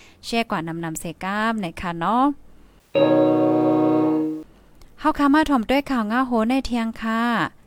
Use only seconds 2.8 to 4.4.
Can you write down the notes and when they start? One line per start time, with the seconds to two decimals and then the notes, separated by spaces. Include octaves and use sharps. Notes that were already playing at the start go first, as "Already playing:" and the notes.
2.95 B2 D#3 C#5